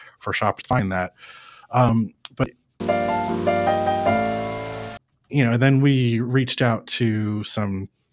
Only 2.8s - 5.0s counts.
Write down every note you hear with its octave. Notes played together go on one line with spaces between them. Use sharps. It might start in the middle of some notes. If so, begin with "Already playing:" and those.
Already playing: G2 F3 A#3
D5 F5
F5 A5
G2 F3 A#3
D5 F5
D#5 G5
D#5 G5
A1 A2 A3 D5 F5